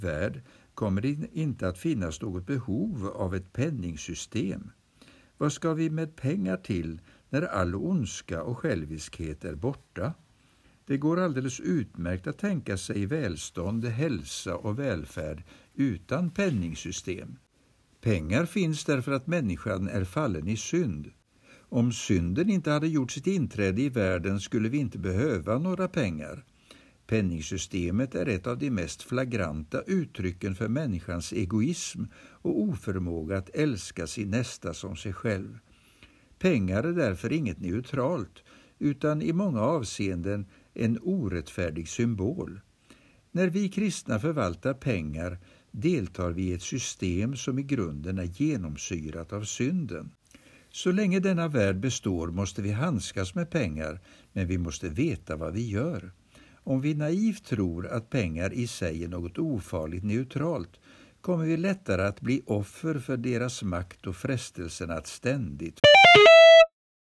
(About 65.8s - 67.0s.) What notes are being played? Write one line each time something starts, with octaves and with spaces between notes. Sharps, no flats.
D5
G5
F5
G#4
E5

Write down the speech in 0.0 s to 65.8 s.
värld kommer det inte att finnas något behov av ett penningsystem. Vad ska vi med pengar till när all ondska och själviskhet är borta? Det går alldeles utmärkt att tänka sig välstånd, hälsa och välfärd utan penningsystem. Pengar finns därför att människan är fallen i synd. Om synden inte hade gjort sitt inträde i världen skulle vi inte behöva några pengar. Penningsystemet är ett av de mest flagranta uttrycken för människans egoism och oförmåga att älska sin nästa som sig själv. Pengar är därför inget neutralt utan i många avseenden en orättfärdig symbol. När vi kristna förvaltar pengar deltar vi i ett system som i grunden är genomsyrat av synden. Så länge denna värld består måste vi handskas med pengar, men vi måste veta vad vi gör. Om vi naivt tror att pengar i sig är något ofarligt neutralt kommer vi lättare att bli offer för deras makt och frestelsen att ständigt